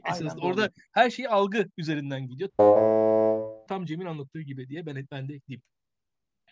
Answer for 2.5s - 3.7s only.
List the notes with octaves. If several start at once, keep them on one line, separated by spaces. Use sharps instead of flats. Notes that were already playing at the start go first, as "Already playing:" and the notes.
G#2
A2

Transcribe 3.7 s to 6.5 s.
Tam Cem'in anlattığı gibi diye ben ben de ekleyeyim.